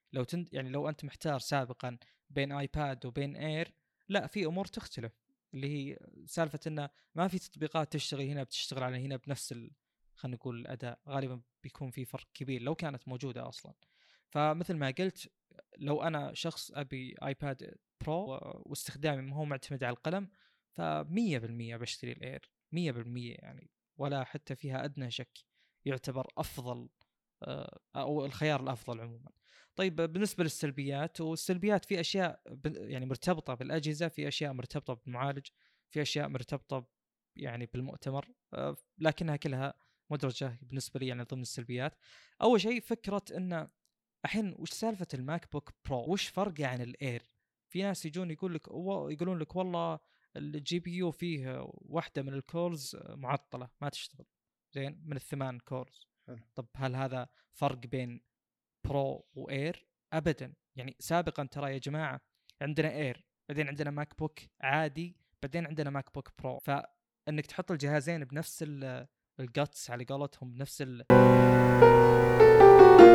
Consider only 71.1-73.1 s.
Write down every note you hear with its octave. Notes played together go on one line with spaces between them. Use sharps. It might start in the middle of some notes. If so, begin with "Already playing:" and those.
Already playing: B2 G3 B3 F#4 B4 C5
A#4
A4
G4
F#4
A#3 F4